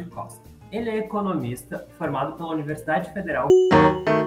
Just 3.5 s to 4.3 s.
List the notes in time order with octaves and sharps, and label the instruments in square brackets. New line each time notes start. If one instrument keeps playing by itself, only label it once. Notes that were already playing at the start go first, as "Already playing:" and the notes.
Already playing: [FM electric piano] F#4
[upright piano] D#2 D#3 F#3
D#3 A3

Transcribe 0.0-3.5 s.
Costa. Ele é economista, formado pela Universidade Federal